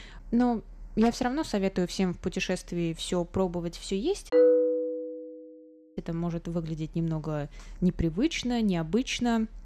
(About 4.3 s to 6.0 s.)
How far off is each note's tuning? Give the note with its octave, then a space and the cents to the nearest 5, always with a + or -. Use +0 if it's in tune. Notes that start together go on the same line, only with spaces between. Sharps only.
D#4 +0 B4 +0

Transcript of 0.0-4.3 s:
Но я все равно советую всем в путешествии все пробовать, все есть.